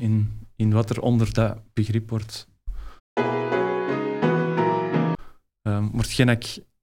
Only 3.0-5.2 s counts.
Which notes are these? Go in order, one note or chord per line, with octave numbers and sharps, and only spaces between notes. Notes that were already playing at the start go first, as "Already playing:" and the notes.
B2 A#3 E4 G#4 B4
F#3 C#4 G#4 B4
C#3 G#3 D#4
E3 B3 F#4 B4
A#2 F#3 A#3 E4 A#4
C#3 E3 A#3 D#4